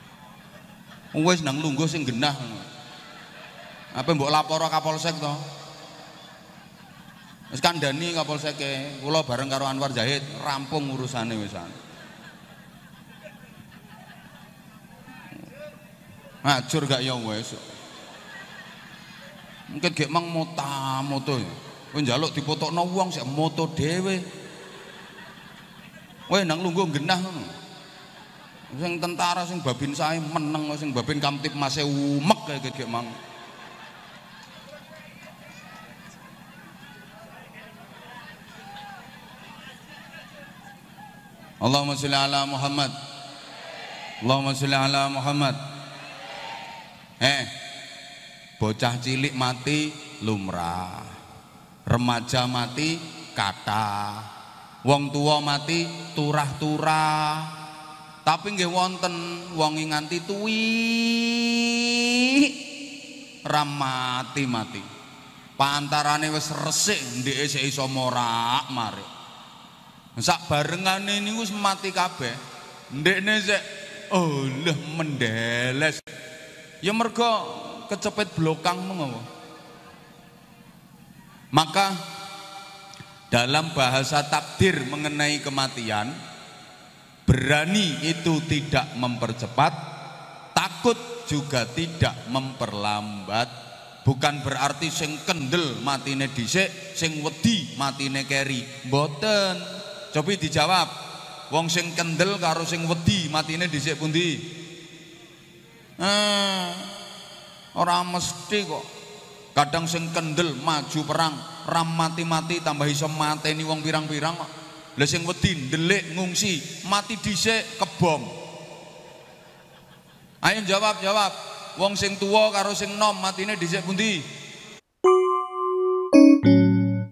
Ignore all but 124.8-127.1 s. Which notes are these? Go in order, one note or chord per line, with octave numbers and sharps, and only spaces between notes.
F#4 C6 D6
C#4 D#4 C#5
A2 F#3 C#4